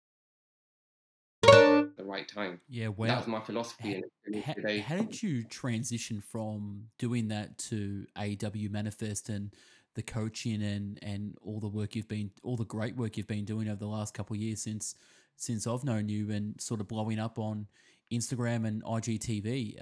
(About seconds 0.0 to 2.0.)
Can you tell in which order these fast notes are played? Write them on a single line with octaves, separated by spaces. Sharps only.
A#4 C#5 D4